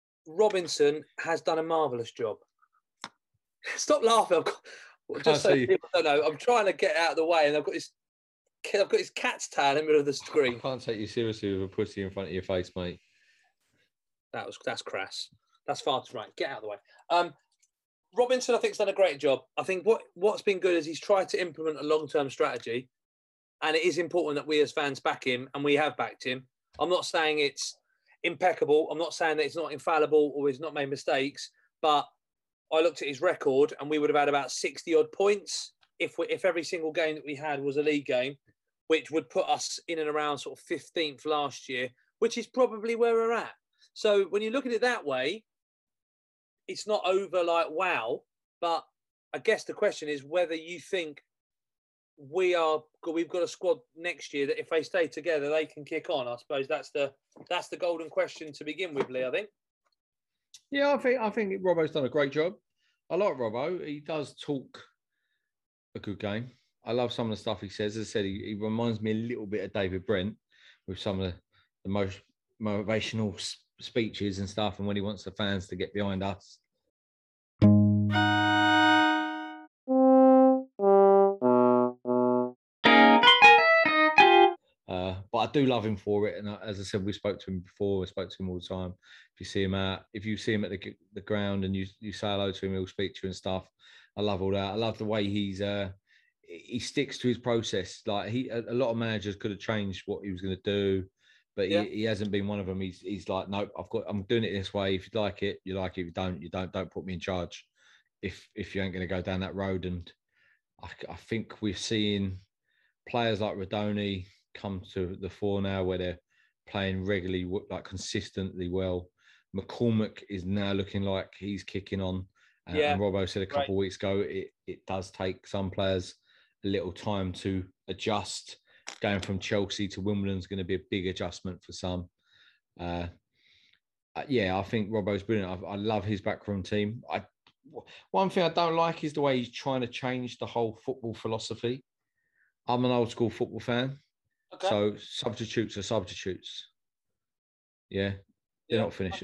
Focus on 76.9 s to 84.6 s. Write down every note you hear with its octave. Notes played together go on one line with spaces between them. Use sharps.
G#2 G#3
D#4 F#5
C4
G3
B2
B2
A#3 C#4 D#4 G#4 A#4
B4 C6
A#4 G#5
E5
D#4 D#5
F4 G4 G#5